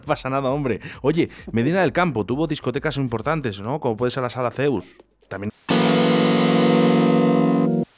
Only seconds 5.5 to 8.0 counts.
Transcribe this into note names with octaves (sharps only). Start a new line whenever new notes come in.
E3 F#3 A#3 C#4 A4 B4